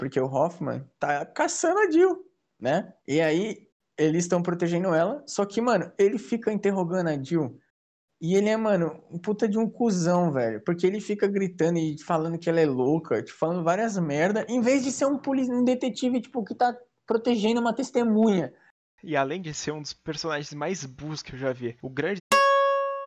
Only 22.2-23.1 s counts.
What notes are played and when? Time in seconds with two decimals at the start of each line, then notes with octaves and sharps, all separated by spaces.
22.32 C#5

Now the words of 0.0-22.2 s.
Porque o Hoffman tá caçando a Jill, né? E aí, eles estão protegendo ela, só que, mano, ele fica interrogando a Jill. E ele é, mano, um puta de um cuzão, velho. Porque ele fica gritando e falando que ela é louca, te falando várias merda, em vez de ser um, polici um detetive, tipo, que tá protegendo uma testemunha. E além de ser um dos personagens mais burros que eu já vi, o grande